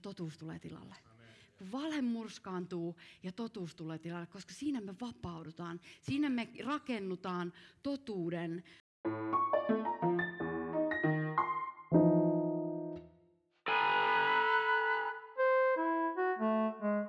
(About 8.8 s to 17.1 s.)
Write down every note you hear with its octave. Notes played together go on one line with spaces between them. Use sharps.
A2
C#6
D5
A3
A#5
F3
A6
E2
D#4
A#6
D#3
C6
E3 F3 D#4
A4 G5 G#5 A#5 B5 F#6
C5
E4
F#4
A3
G#3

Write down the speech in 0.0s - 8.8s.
totuus tulee tilalle. Kun valhe murskaantuu ja totuus tulee tilalle, koska siinä me vapaudutaan. Siinä me rakennutaan totuuden